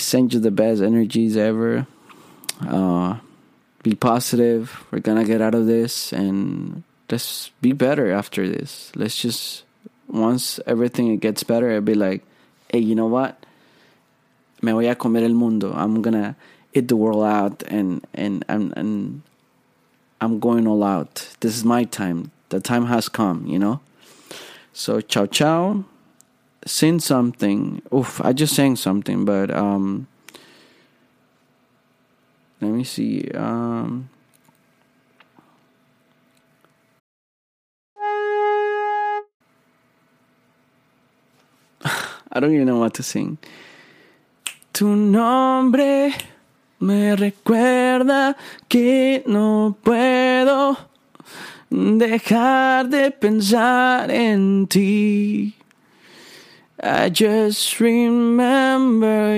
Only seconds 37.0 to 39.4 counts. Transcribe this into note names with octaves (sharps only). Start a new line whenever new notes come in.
G#4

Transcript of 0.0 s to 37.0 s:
send you the best energies ever. Uh, be positive. We're gonna get out of this and let's be better after this. Let's just once everything gets better, I'll be like, hey, you know what? Me voy a comer el mundo. I'm gonna eat the world out and and and and I'm going all out. This is my time. The time has come, you know? So ciao ciao. Sing something. Oof, I just sang something, but um let me see. Um